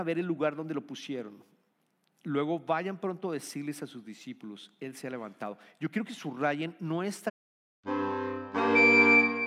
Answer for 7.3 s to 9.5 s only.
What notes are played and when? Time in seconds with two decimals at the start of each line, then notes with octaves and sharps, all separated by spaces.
7.87 G2 C4
8.55 G2 A#3
8.75 D7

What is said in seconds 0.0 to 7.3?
a ver el lugar donde lo pusieron. Luego vayan pronto a decirles a sus discípulos, Él se ha levantado. Yo quiero que subrayen, no está